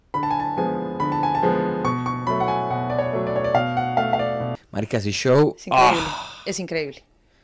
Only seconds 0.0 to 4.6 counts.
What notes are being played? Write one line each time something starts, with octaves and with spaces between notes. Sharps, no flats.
D3 B5
A5
G#5
A5
F3 G#3 B3 G#5
D3 B5
A5
G#5
A5
F3 G#3 B3
B2 C#6
C#6
F#3 A3 B5
F#5
G#5
B2 F#5
D5
C#5
F#3 A3
D5
C#5
D5
B2 F5
F#5
A3 F5
F5
D5
B2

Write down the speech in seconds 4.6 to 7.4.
Marica, ese show Es increíble. ah, Es increíble.